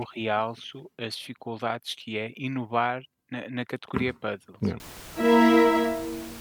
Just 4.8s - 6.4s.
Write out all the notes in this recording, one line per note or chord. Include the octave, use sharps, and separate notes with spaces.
A#3 E4 A#4 E5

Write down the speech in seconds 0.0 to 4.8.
Eu realço as dificuldades que é inovar na, na categoria puzzles yeah.